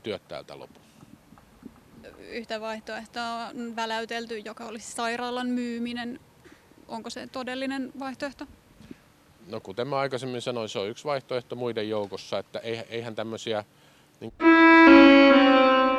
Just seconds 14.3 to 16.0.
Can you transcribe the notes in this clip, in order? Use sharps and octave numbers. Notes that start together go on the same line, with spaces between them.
E4
C#4
C4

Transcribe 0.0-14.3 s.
työt täältä lopu. Yhtä vaihtoehtoa on väläytelty, joka olisi sairaalan myyminen. Onko se todellinen vaihtoehto? No kuten mä aikaisemmin sanoin, se on yksi vaihtoehto muiden joukossa, että eihän tämmöisiä niin